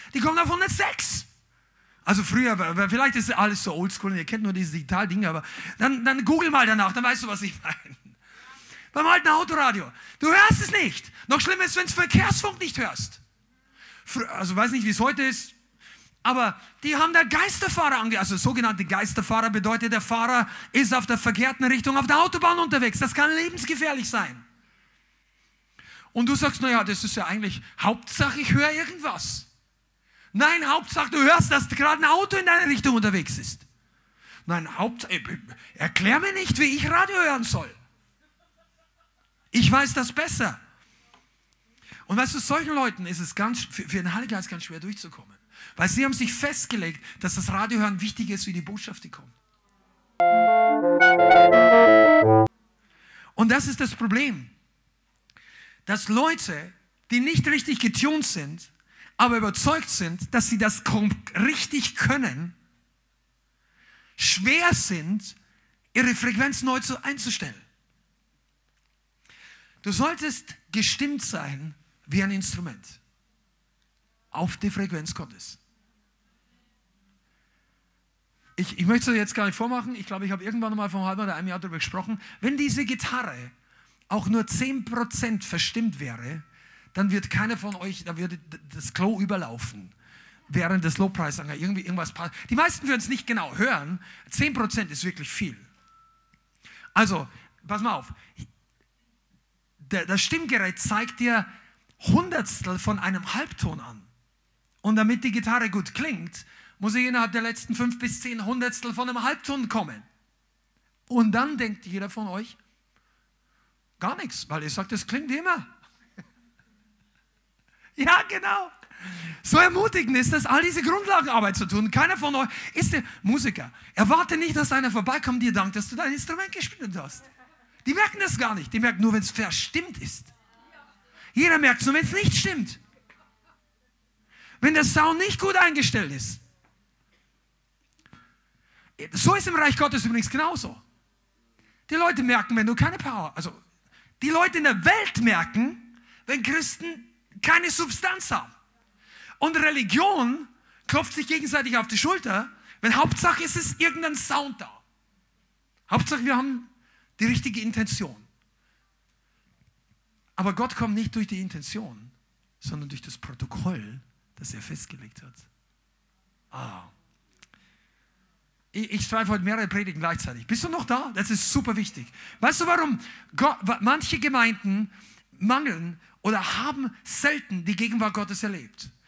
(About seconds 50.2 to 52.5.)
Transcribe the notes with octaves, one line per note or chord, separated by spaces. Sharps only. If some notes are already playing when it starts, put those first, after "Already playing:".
Already playing: F3 F5
A3
A3
D4
F3
F3 F#5
A2 F5
F#5
F3 F5
A#3 E5
A#3
A2
D#4
A2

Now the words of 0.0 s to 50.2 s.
die kommt auf 106. Also früher, vielleicht ist alles so oldschool und ihr kennt nur diese Digital-Dinge, aber dann, dann google mal danach, dann weißt du, was ich meine. Beim alten Autoradio. Du hörst es nicht. Noch schlimmer ist, wenn du Verkehrsfunk nicht hörst. Also weiß nicht, wie es heute ist, aber die haben da Geisterfahrer ange... Also sogenannte Geisterfahrer bedeutet, der Fahrer ist auf der verkehrten Richtung auf der Autobahn unterwegs. Das kann lebensgefährlich sein. Und du sagst, naja, das ist ja eigentlich Hauptsache, ich höre irgendwas. Nein, Hauptsache, du hörst, dass gerade ein Auto in deine Richtung unterwegs ist. Nein, Hauptsache, äh, erklär mir nicht, wie ich Radio hören soll. Ich weiß das besser. Und weißt du, solchen Leuten ist es ganz, für, für den Heiligen Geist ganz schwer durchzukommen. Weil sie haben sich festgelegt, dass das Radiohören wichtiger ist wie die Botschaft, die kommt.